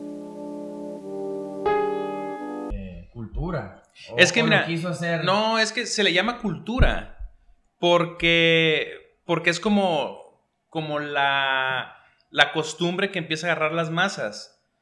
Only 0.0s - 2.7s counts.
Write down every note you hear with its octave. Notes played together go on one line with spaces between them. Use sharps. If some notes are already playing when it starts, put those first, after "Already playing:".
Already playing: F3 G#3 D4
D#3 G3 D4 G4
G#4
G3 B3 D4 F4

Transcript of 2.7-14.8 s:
eh, cultura. O- Es que, mira, lo quiso hacer. No, es que se le llama cultura. Porque, porque es como, como la, la costumbre que empieza a agarrar las masas